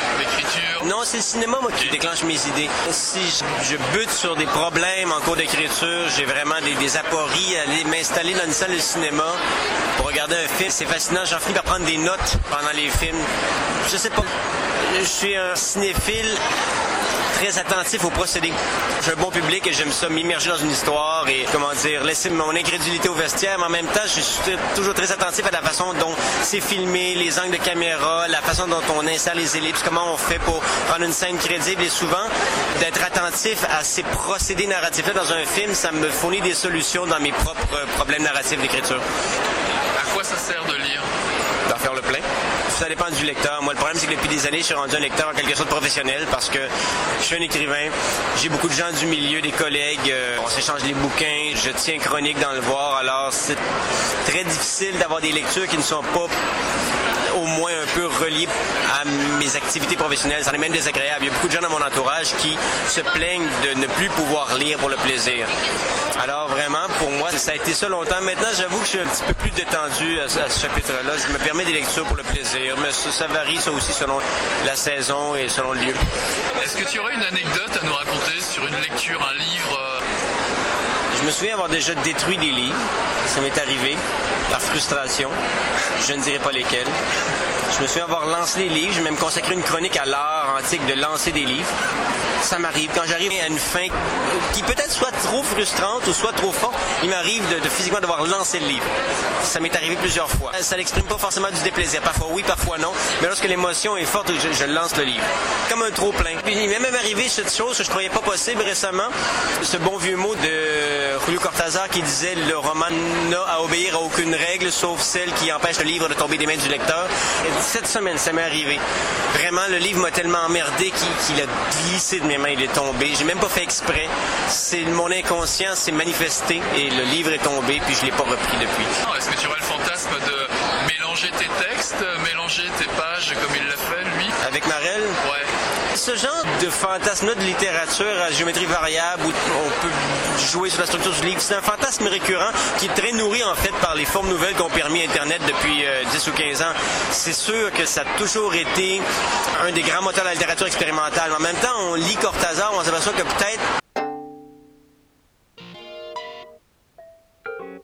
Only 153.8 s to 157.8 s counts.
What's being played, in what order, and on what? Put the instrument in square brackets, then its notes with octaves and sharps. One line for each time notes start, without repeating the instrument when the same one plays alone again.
[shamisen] D3 C4
[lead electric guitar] F3 A#4
[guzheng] G#3 A#3 [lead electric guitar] F4
[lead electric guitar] F#4 F5 [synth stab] B5
[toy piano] E5
[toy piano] A4 A#4 C5 [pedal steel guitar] G5 F6
[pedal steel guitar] F#3 C#4 [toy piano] G4 G5 C#6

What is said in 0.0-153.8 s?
l'écriture Non, c'est le cinéma, moi, qui déclenche mes idées. Si je, bute sur des problèmes en cours d'écriture, j'ai vraiment des, des apories à aller m'installer dans une salle de cinéma pour regarder un film. C'est fascinant. J'en finis par prendre des notes pendant les films. Je sais pas. Je suis un cinéphile très attentif au procédé. J'ai un bon public et j'aime ça m'immerger dans une histoire et, comment dire, laisser mon incrédulité au vestiaire, mais en même temps, je suis toujours très attentif à la façon dont c'est filmé, les angles de caméra, la façon dont on installe les ellipses, comment on fait pour rendre une scène crédible et souvent, d'être attentif à ces procédés narratifs-là dans un film, ça me fournit des solutions dans mes propres problèmes narratifs d'écriture. À quoi ça sert de lire? D'en faire le plein? Ça dépend du lecteur. Moi, le problème, c'est que depuis des années, je suis rendu un lecteur en quelque sorte professionnel parce que je suis un écrivain. J'ai beaucoup de gens du milieu, des collègues. euh, on s'échange les bouquins. Je tiens chronique dans le voir. Alors, c'est très difficile d'avoir des lectures qui ne sont pas au moins un peu reliées à mes activités professionnelles. Ça en est même désagréable. Il y a beaucoup de gens dans mon entourage qui se plaignent de ne plus pouvoir lire pour le plaisir. Alors vraiment, pour moi, ça a été ça longtemps. Maintenant, j'avoue que je suis un petit peu plus détendu à, ce- chapitre-là. Je me permets des lectures pour le plaisir, mais ça, varie ça aussi selon la saison et selon le lieu. Est-ce que tu aurais une anecdote à nous raconter sur une lecture, un livre Je me souviens avoir déjà détruit des livres. Ça m'est arrivé par frustration. Je ne dirai pas lesquels. Je me souviens avoir lancé des livres. J'ai même consacré une chronique à l'art antique de lancer des livres. Ça m'arrive. Quand j'arrive à une fin qui peut-être soit trop frustrante ou soit trop forte, il m'arrive de, physiquement devoir lancer le livre. Ça m'est arrivé plusieurs fois. Ça n'exprime pas forcément du déplaisir. Parfois oui, parfois non. Mais lorsque l'émotion est forte, je, lance le livre. Comme un trop plein. Puis il m'est même arrivé cette chose que je croyais pas possible récemment. Ce bon vieux mot de Julio Cortázar qui disait le roman n'a à obéir à aucune règle sauf celle qui empêche le livre de tomber des mains du lecteur. Et cette semaine, ça m'est arrivé. Vraiment, le livre m'a tellement emmerdé qu'il a glissé de mes mains, il est tombé. J'ai même pas fait exprès. C'est mon inconscient s'est manifesté et le livre est tombé puis je l'ai pas repris depuis. Est-ce que tu aurais le fantasme de mélanger tes textes, mélanger tes pages comme il l'a fait, lui Avec Marel? Ouais. Ce genre de fantasme de littérature à géométrie variable où on peut jouer sur la structure du livre, c'est un fantasme récurrent qui est très nourri en fait par les formes nouvelles qu'ont permis Internet depuis euh, 10 ou 15 ans. C'est sûr que ça a toujours été un des grands moteurs de la littérature expérimentale. Mais en même temps, on lit Cortázar, on s'aperçoit que peut-être